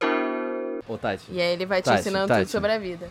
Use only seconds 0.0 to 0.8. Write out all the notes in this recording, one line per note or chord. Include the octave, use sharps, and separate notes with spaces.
B3 D4 E4 F#4 A#4 C5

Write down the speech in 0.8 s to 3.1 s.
Ô, Tati. E aí ele vai te Tati, ensinando Tati. tudo sobre a vida.